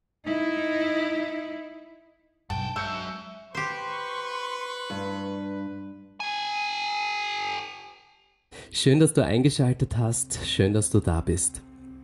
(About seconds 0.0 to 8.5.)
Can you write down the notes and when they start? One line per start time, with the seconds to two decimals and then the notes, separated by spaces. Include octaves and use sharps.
0.25 D#4 E4
2.50 B1 G2 F#5 G5 A5
2.76 F#2 G#3 E5 E6 G6 C#7
3.55 G4 B4 C5 C6 C#6
4.90 G2
6.20 G4 G#5